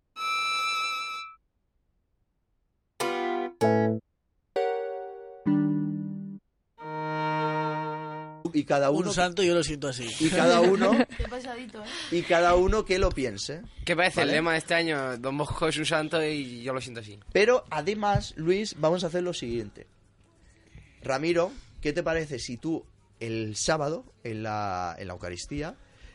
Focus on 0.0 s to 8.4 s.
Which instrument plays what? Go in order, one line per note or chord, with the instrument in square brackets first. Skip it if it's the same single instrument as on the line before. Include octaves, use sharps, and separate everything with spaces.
[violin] D6 E6
[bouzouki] G3 B3 F4
[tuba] A2 [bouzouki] C#4 [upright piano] A4 B4 E5
[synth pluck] G4 A#4 C#5 F#5
D#3 G3 D4
[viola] D#3 A#4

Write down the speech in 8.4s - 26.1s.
u- y cada uno Un santo yo lo siento así. y cada uno Qué pasadito, ¿eh? y cada uno que lo piense. ¿Qué parece ¿Vale? el lema de este año? Don Bosco es un santo y yo lo siento así. Pero además, Luis, vamos a hacer lo siguiente. Ramiro, ¿qué te parece si tú el sábado en la, en la Eucaristía